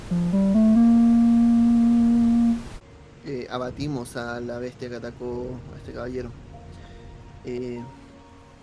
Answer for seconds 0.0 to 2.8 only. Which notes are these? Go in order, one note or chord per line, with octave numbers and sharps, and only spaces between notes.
F3
G3
A3
A#3